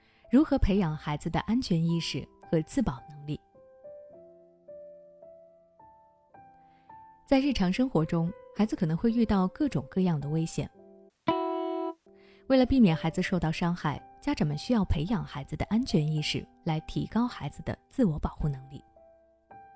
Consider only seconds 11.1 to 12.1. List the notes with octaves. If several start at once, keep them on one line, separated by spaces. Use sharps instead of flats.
E4 F#4